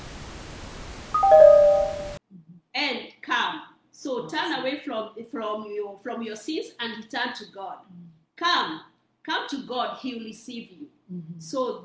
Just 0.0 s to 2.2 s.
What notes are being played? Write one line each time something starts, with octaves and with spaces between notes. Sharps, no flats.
D#6
G5
D#5
D5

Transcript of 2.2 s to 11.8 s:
and come. So turn away from from your from your sins and return to God. Come, come to God. He will receive you. Mm-hmm. So